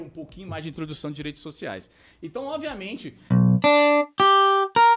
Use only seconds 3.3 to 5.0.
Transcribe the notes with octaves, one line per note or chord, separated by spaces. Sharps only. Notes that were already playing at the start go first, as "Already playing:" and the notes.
B1
D4
G4
A#4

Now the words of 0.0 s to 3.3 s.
um pouquinho mais de introdução de direitos sociais. Então, obviamente,